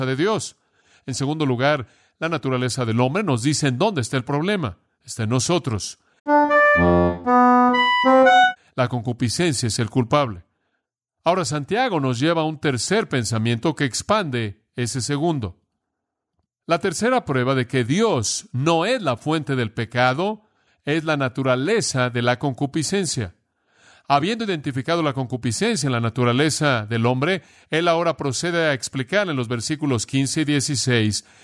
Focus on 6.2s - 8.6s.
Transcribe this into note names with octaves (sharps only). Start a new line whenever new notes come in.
D4
D5
F2
B3
B5
C4
F#5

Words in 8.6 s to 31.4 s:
La concupiscencia es el culpable. Ahora Santiago nos lleva a un tercer pensamiento que expande ese segundo. La tercera prueba de que Dios no es la fuente del pecado es la naturaleza de la concupiscencia. Habiendo identificado la concupiscencia en la naturaleza del hombre, él ahora procede a explicar en los versículos 15 y 16